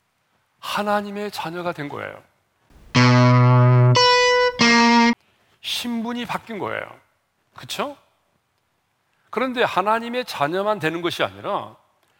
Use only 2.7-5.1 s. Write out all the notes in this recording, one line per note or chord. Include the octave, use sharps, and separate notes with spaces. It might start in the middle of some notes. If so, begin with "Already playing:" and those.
B2
B4
A#3